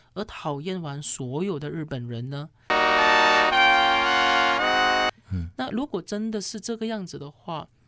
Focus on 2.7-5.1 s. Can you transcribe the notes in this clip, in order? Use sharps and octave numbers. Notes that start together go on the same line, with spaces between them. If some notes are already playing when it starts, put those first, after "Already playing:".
Already playing: G3 A#3 D#4 F#4
A5
A#3 C#4 F4 G5
F#5
G#3 C4 D#4 F#4 F#5